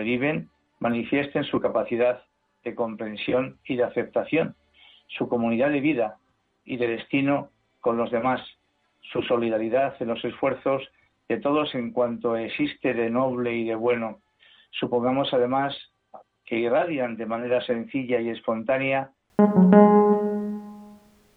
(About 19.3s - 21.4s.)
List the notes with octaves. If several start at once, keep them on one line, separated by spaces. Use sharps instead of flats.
G#3
F#3
G#3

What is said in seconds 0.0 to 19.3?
viven manifiesten su capacidad de comprensión y de aceptación, su comunidad de vida y de destino con los demás, su solidaridad en los esfuerzos de todos en cuanto existe de noble y de bueno. Supongamos además que irradian de manera sencilla y espontánea